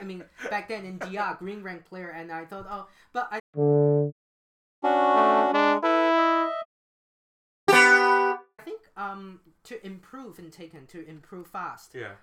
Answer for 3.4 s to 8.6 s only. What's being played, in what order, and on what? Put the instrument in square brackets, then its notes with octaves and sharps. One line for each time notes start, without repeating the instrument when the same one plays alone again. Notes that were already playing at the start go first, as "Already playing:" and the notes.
[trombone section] D3
[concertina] C#4 D4 F#4
[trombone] A3
[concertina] G#3 [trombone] D4
[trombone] E4 [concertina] A4 B4
[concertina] D#5 E5
[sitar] B3 G4